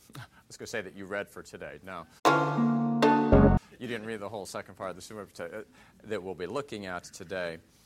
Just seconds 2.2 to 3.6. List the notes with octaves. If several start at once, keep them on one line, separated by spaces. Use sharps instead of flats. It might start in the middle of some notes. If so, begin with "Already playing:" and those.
D3 E3 F3 C#4 C6
A#3
D4 F#4 A4 D#5
F#1 F#2 F#3 G#3 C#4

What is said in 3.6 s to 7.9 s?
you didn't read the whole second part of the Summa uh, that we'll be looking at today.